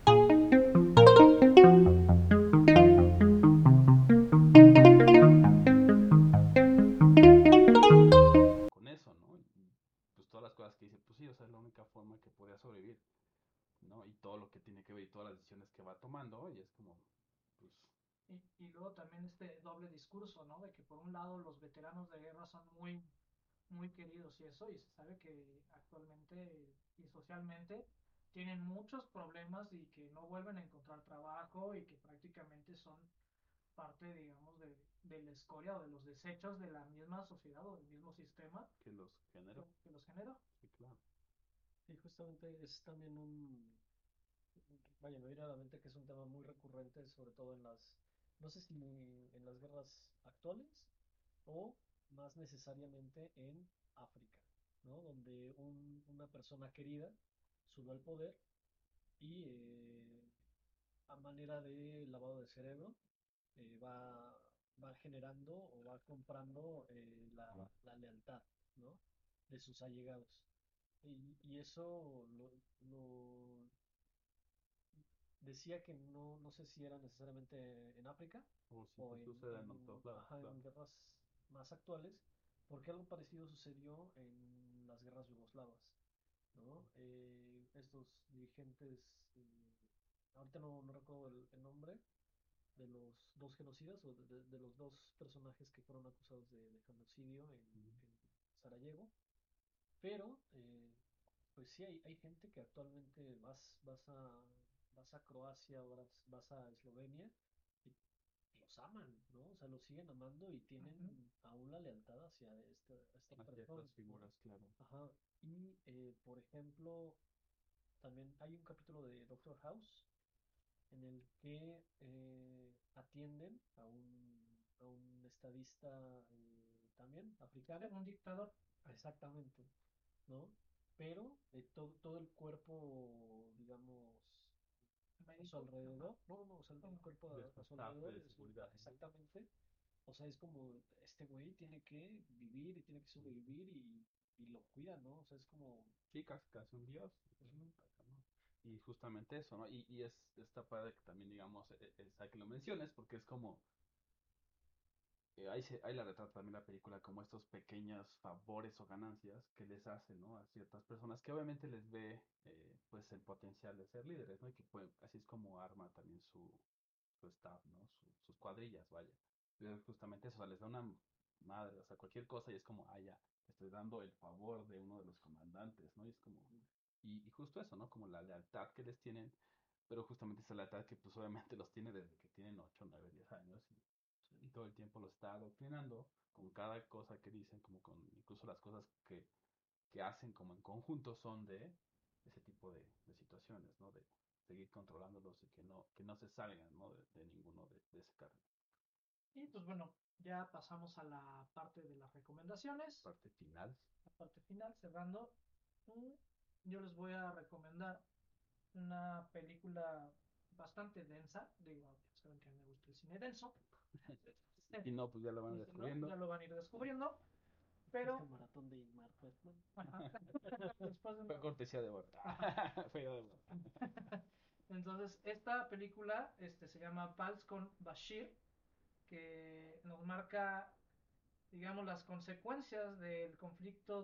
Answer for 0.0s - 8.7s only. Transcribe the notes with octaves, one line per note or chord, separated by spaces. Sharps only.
A#2 G#4
D#4
C4
F3
A#2 A#4
C5
D#4 A#4
C4
F#4
F3
F2
F2
G#3
D#3
D#4
F2 F4
F2
G#3
D#3
C3
C3
A#3
D#3
C3 D#4
C3 D#4
F4
A#3
F4
D#4
D#3
G#2
C4
G#3
D#3
G#2
C4
G#3
D#3
D#4
D#2 F4
D#4
F#4
A#3
A#4
G#4
D#3
D#2 C5
D#4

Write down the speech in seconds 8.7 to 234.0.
con eso, ¿no? Y pues todas las cosas que dice, pues sí, o sea, es la única forma que podría sobrevivir, ¿no? Y todo lo que tiene que ver y todas las decisiones que va tomando, y es como, pues, Y, y luego también este doble discurso, ¿no? De que por un lado los veteranos de guerra son muy, muy queridos y eso, y se sabe que actualmente y socialmente tienen muchos problemas y que no vuelven a encontrar trabajo y que prácticamente son parte, digamos, de, de la escoria o de los desechos de la misma sociedad o del mismo sistema que los generó, que los generó. sí, claro. Y justamente es también un, vaya, me viene a la mente que es un tema muy recurrente, sobre todo en las, no sé si en las guerras actuales o más necesariamente en África, ¿no? Donde un- una persona querida sube al poder y eh, a manera de lavado de cerebro eh, va, va generando o va comprando eh, la, la lealtad, ¿no? de sus allegados. Y, y eso lo, lo- decía que no, no sé si era necesariamente en África O si o en, guerras más actuales, porque algo parecido sucedió en las guerras yugoslavas, ¿no? Eh, estos dirigentes, eh, ahorita no, no recuerdo el, el nombre, de los dos genocidas o de, de- de los dos personajes que fueron acusados de, de genocidio en, en Sarajevo, pero eh, pues sí hay, hay gente que actualmente vas, vas a vas a Croacia o vas, vas a Eslovenia y los aman, ¿no? O sea, los siguen amando y tienen aún la lealtad hacia esta, esta persona, figuras, claro. Ajá. Y, eh, por ejemplo, también hay un capítulo de Doctor House en el que eh, atienden a un, a un estadista eh, también africano. Un dictador. Exactamente, ¿no? Pero eh, to- todo el cuerpo, digamos, su alrededor, no, no, o sea, Ujú. cuerpo a, De a su staff de alrededor, es un- seguridad, exactamente. O sea, es como, este güey tiene que vivir y tiene que sobrevivir y, y lo cuida, ¿no? O sea, es como, Sí, casi, casi un dios. Y justamente eso, ¿no? Y, y es esta padre que también, digamos, e- e- es, hay que lo menciones, porque es como, eh, ahí, se, ahí la retrata también la película como estos pequeños favores o ganancias que les hace, ¿no? A ciertas personas que obviamente les ve, eh, pues, el potencial de ser líderes, ¿no? Y que pueden- así es como arma también su, su staff, ¿no? Su- sus cuadrillas, vaya. Justamente eso, o sea, les da una madre, o sea, cualquier cosa y es como, ah, ya, estoy dando el favor de uno de los comandantes, ¿no? Y es como, y, y justo eso, ¿no? Como la lealtad que les tienen, pero justamente esa lealtad que pues obviamente los tiene desde que tienen 8, 9, 10 años y, y todo el tiempo los está adoctrinando con cada cosa que dicen, como con incluso las cosas que, que hacen como en conjunto son de ese tipo de, de situaciones, ¿no? De seguir controlándolos y que no, que no se salgan, ¿no? De, de ninguno de, de ese cargo. Y pues bueno, ya pasamos a la parte de las recomendaciones. Parte final. la parte final, cerrando, mm, yo les voy a recomendar una película bastante densa. Digo, ya saben que a mí me gusta el cine denso. Y no, pues ya lo van no, descubriendo. ya lo van a ir descubriendo. este Pero maratón de ajá, después de Fue cortesía de Bart. Fue de. Entonces, esta película este, se llama Pals con Bashir, que nos marca, digamos, las consecuencias del conflicto